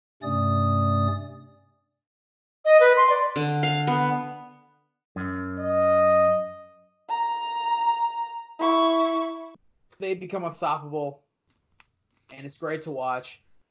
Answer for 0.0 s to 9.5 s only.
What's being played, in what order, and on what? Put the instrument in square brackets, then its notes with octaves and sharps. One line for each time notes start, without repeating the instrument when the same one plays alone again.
[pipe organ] G2 C3 A3 C#4 D5 D#6
[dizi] D#5
B4
C6
D5
[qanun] D3
F5
B3
[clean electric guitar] F#2
[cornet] D#5
[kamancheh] A#5
E4 C#6